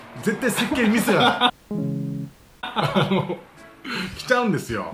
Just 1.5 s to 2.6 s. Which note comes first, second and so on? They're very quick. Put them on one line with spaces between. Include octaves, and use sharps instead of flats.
G#3 E3 C#4 C#3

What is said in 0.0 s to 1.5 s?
絶対設計ミスが。